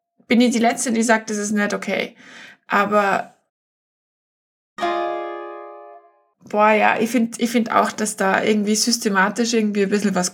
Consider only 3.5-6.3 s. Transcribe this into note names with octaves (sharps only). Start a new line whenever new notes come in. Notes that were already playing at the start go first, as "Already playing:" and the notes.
F4 G#4 D5 D#5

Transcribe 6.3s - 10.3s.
boah, ja, ich finde ich find auch, dass da irgendwie systematisch irgendwie ein bisschen was